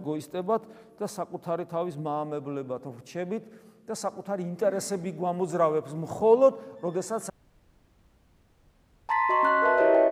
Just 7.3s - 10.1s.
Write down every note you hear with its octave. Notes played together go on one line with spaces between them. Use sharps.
A5 A#5 C6 A6 B6
F#4 D#5 C6 C#6
C#4 F#6 B6
A#4 B4 E5 A5
E4 G4 B4 C#5 D#5 E5
G5